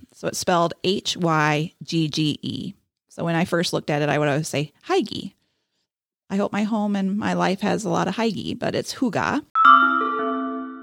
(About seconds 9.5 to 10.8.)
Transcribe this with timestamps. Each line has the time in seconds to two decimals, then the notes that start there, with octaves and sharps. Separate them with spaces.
9.55 E6
9.65 C4 D6 F6
9.82 E4
10.01 A4
10.19 C4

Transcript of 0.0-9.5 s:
So it's spelled H Y G G E. So when I first looked at it, I would always say Hygge. I hope my home and my life has a lot of Hygge, but it's Huga.